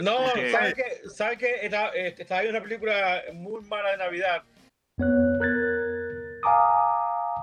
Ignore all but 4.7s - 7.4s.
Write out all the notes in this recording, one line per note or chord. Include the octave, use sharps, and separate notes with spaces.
F2 B3 C#5 F#6
A#4 F#6 G#6 A6
F5 G#5 A#5 D6 D#6